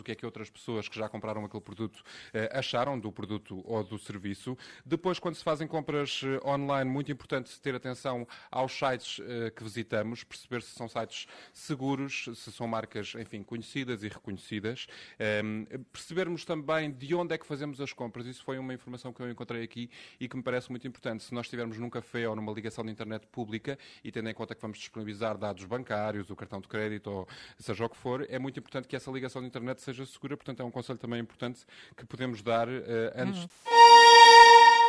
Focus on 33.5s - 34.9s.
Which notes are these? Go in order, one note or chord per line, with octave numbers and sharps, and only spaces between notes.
A#4 A#5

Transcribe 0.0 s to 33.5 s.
o que é que outras pessoas que já compraram aquele produto eh, acharam do produto ou do serviço. Depois, quando se fazem compras eh, online, muito importante ter atenção aos sites eh, que visitamos, perceber se são sites seguros, se são marcas, enfim, conhecidas e reconhecidas. Ehm, percebermos também de onde é que fazemos as compras. Isso foi uma informação que eu encontrei aqui e que me parece muito importante. Se nós estivermos num café ou numa ligação de internet pública e tendo em conta que vamos disponibilizar dados bancários, o cartão de crédito ou seja o que for, é muito importante que essa ligação de internet seja segura. Portanto, é um conselho também importante que podemos dar eh, antes Hum.